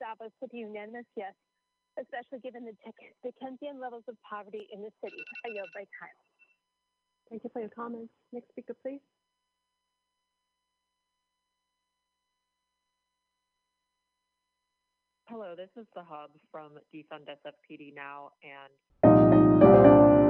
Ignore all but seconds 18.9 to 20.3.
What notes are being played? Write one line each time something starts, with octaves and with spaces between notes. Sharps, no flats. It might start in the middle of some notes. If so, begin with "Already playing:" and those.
C2 A#2 F3 D#4 D#5
D#4 D#5
C2 A#2 G3 D5
C5
D4 D5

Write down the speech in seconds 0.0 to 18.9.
office with a unanimous yes, especially given the Dick- Dickensian levels of poverty in the city. I yield my time. Thank you for your comments. Next speaker, please. Hello, this is the hub from Defund SFPD Now and